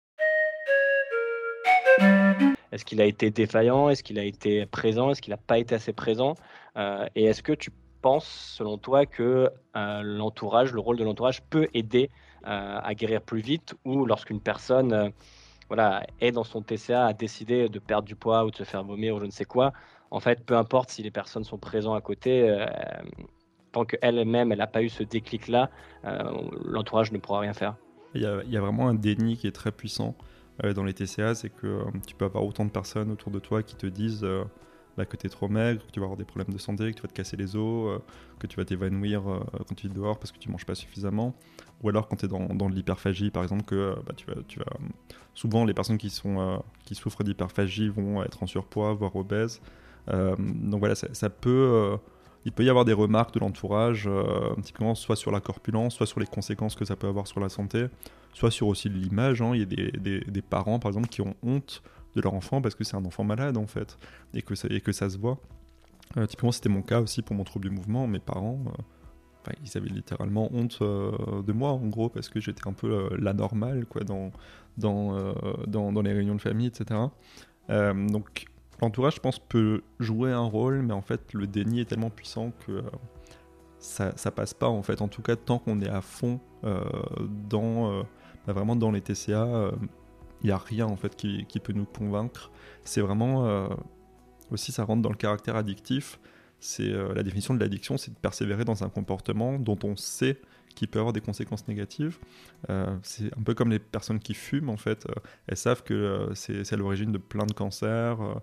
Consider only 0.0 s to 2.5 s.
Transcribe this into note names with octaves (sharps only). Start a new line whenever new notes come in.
D#5
C#5
A#4
F#5
C5
G3
C#4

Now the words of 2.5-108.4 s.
Est-ce qu'il a été défaillant? Est-ce qu'il a été présent? Est-ce qu'il n'a pas été assez présent? Et est-ce que tu penses, selon toi, que l'entourage, le rôle de l'entourage peut aider à guérir plus vite ou lorsqu'une personne voilà, est dans son TCA à décider de perdre du poids ou de se faire vomir ou je ne sais quoi, en fait, peu importe si les personnes sont présentes à côté, euh, tant qu'elle-même, elle n'a pas eu ce déclic-là, euh, l'entourage ne pourra rien faire. Il y, a, vraiment un déni qui est très puissant euh, dans les TCA, c'est que tu peux avoir autant de personnes autour de toi qui te disent bah, que tu es trop maigre, que tu vas avoir des problèmes de santé, que tu vas te casser les os, que tu vas t'évanouir quand tu es dehors parce que tu manges pas suffisamment. Ou alors quand tu es dans, dans l'hyperphagie, par exemple, que bah, tu, vas, souvent les personnes qui, sont, qui souffrent d'hyperphagie vont être en surpoids, voire obèses. Euh, donc voilà, ça, peut euh, il peut y avoir des remarques de l'entourage, euh, typiquement soit sur la corpulence, soit sur les conséquences que ça peut avoir sur la santé, soit sur aussi l'image. Hein. Il y a des, des, parents, par exemple, qui ont honte de leur enfant parce que c'est un enfant malade, en fait, et que ça, et que ça se voit. typiquement, c'était mon cas aussi pour mon trouble du mouvement. Mes parents, ils avaient littéralement honte de moi, en gros, parce que j'étais un peu la normale, quoi, dans, dans, dans, les réunions de famille, etc. donc, L'entourage, je pense, peut jouer un rôle, mais en fait, le déni est tellement puissant que euh, ça, ça passe pas, en fait. En tout cas, tant qu'on est à fond euh, dans, euh, bah, vraiment dans les TCA, il n'y a rien, en fait, qui, peut nous convaincre. C'est vraiment... aussi, ça rentre dans le caractère addictif. C'est la définition de l'addiction, c'est de persévérer dans un comportement dont on sait qui peut avoir des conséquences négatives. Euh, c'est un peu comme les personnes qui fument, en fait. Euh, elles savent que euh, c'est à l'origine de plein de cancers,